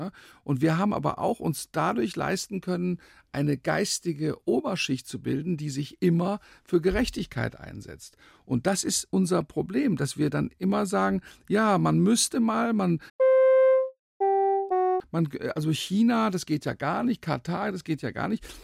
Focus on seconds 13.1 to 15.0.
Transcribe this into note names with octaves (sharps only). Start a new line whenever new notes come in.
C5
G4
F#4